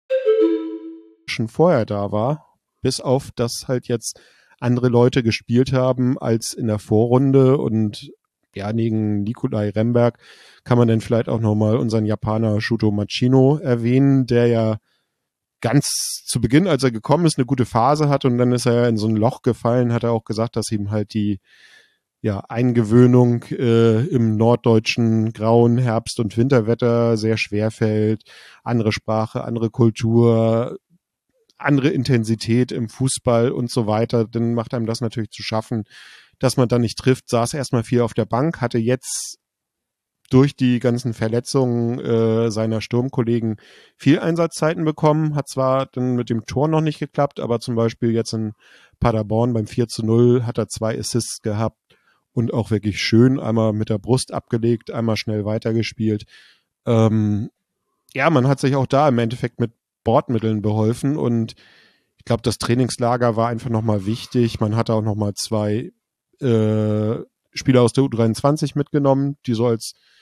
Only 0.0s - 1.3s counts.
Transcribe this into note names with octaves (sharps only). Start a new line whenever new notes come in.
C5
A4
E4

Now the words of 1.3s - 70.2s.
schon vorher da war, bis auf dass halt jetzt andere Leute gespielt haben als in der Vorrunde und ja, neben Nikolai Remberg kann man dann vielleicht auch nochmal unseren Japaner Shuto Machino erwähnen, der ja ganz zu Beginn, als er gekommen ist, eine gute Phase hat und dann ist er in so ein Loch gefallen, hat er auch gesagt, dass ihm halt die ja, Eingewöhnung äh, im norddeutschen grauen Herbst- und Winterwetter sehr schwer fällt. Andere Sprache, andere Kultur, andere Intensität im Fußball und so weiter. Dann macht einem das natürlich zu schaffen, dass man dann nicht trifft. Saß erstmal viel auf der Bank, hatte jetzt durch die ganzen Verletzungen äh, seiner Sturmkollegen viel Einsatzzeiten bekommen. Hat zwar dann mit dem Tor noch nicht geklappt, aber zum Beispiel jetzt in Paderborn beim 4 zu 0 hat er zwei Assists gehabt und auch wirklich schön einmal mit der Brust abgelegt, einmal schnell weitergespielt. Ähm, ja, man hat sich auch da im Endeffekt mit Bordmitteln beholfen und ich glaube, das Trainingslager war einfach nochmal wichtig. Man hatte auch nochmal zwei äh, Spieler aus der U23 mitgenommen, die so als